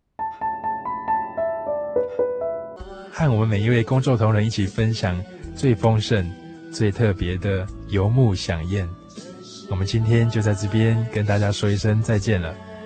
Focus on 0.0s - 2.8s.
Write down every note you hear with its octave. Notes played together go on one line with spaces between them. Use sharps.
A5
A5
A5
B5
A5
E5
D5
B4
B4
E5